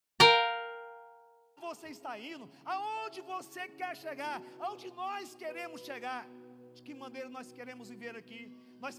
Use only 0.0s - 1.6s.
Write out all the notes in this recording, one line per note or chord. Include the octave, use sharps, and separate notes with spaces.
A#4 F5 G5 A#5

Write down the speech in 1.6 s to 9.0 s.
você está indo, aonde você quer chegar, aonde nós queremos chegar. De que maneira nós queremos viver aqui? Nós